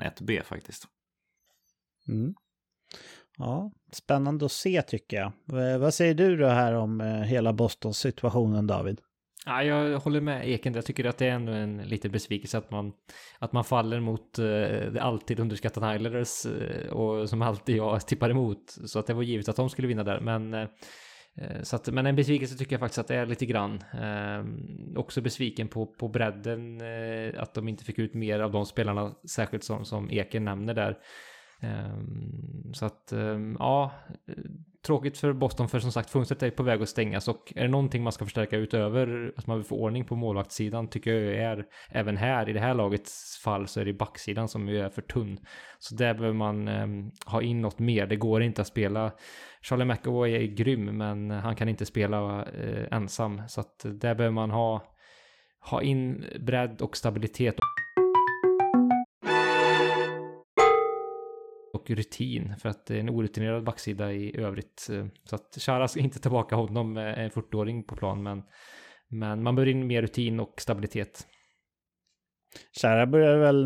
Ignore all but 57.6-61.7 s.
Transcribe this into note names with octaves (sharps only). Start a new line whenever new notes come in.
D6
A#6
F#4
B5
A6
F#4
G5
B3
F#5
D#3 F#4 B4 A5
G4 A4 A#4 F#5 G5 D#6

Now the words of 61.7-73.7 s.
och rutin för att det är en orutinerad backsida i övrigt. Eh, så att Chara ska inte tillbaka honom med en 40-åring på plan men, men man bör in mer rutin och stabilitet. Chara börjar väl